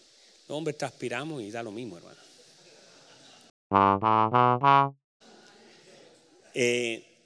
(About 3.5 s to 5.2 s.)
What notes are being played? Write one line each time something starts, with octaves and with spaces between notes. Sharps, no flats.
G2
A2
B2
C#3